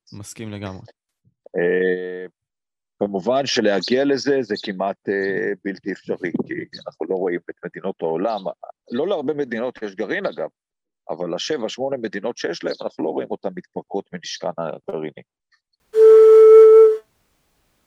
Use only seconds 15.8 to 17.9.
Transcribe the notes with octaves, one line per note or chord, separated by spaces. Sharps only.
A4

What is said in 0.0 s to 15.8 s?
מסכים לגמרי. אה, כמובן שלהגיע לזה זה כמעט בלתי אפשרי, כי אנחנו לא רואים את מדינות העולם, לא להרבה מדינות יש גרעין אגב, אבל לשבע, שמונה מדינות שיש להם, אנחנו לא רואים אותן מתפרקות מנשקן הגרעיני.